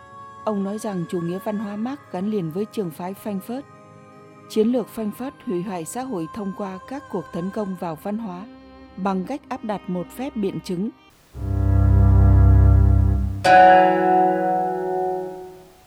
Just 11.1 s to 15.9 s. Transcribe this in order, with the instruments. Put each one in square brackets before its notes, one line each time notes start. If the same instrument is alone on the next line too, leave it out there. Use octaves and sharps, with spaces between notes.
[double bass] C2 G2
[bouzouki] E3 F#3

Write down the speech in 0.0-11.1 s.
Ông nói rằng chủ nghĩa văn hóa Marx gắn liền với trường phái Frankfurt. Chiến lược Frankfurt hủy hoại xã hội thông qua các cuộc tấn công vào văn hóa bằng cách áp đặt một phép biện chứng